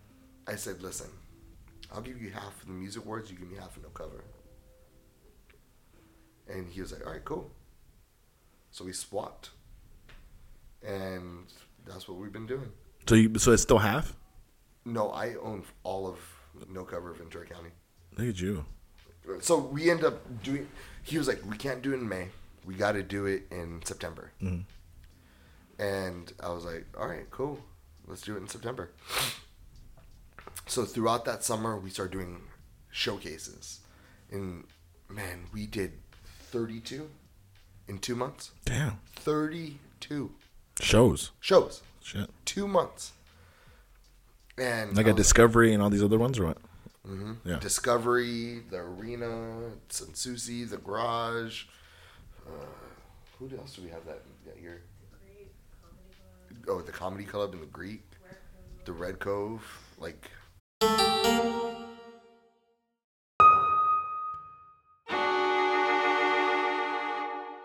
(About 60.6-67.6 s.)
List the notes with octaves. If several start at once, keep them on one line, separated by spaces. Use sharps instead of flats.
A3
G4
A#3
D#6
D4 F#4 G#4 A#4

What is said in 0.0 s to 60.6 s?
I said, listen, I'll give you half of the music awards, you give me half of no cover. And he was like, all right, cool. So we swapped. And that's what we've been doing. So you so it's still half. No, I own all of No Cover Ventura County. Look at you. So we end up doing. He was like, "We can't do it in May. We got to do it in September." Hmm. And I was like, "All right, cool. Let's do it in September." So throughout that summer, we started doing showcases, and man, we did thirty-two in two months. Damn. Thirty-two Shows. shows, Shit. two months. And Like I a was- Discovery and all these other ones, or what? Mm-hmm. Yeah. Discovery, the Arena, Sansusi, the Garage. Uh, who else do we have that, that year? Oh, the Comedy Club and the Greek, the Red Cove, like,